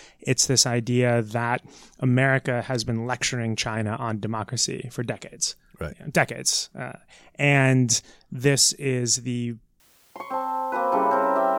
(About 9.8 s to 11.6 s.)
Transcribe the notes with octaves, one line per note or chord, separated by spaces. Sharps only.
C6 C#6
C4 A5
A#3 C4 F#4 B4
C#3 G3 E4 A4
C4 A#4
G4 E5 G5